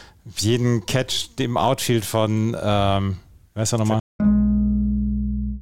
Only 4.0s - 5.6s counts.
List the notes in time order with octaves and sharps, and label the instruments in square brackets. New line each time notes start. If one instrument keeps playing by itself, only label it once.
[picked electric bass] B1 G#3